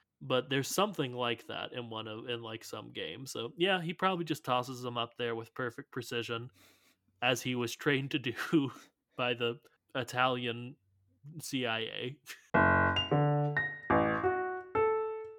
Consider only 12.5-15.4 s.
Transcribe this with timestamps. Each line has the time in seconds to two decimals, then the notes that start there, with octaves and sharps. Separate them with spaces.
12.54 F#1
12.96 F7
13.11 D3
13.57 A#6
13.90 A1
14.24 F#4
14.75 A4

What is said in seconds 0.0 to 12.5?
but there's something like that in one of in like some game. So, yeah, he probably just tosses them up there with perfect precision as he was trained to do by the Italian CIA.